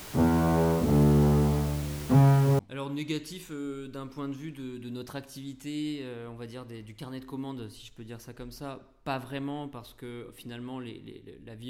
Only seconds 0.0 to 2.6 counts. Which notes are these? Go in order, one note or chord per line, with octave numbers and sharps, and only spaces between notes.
E2
D2
C#3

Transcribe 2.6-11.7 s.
Alors négatif d'un point de vue de, notre activité, on va dire du carnet de commandes, si je peux dire ça comme ça, pas vraiment parce que finalement la vie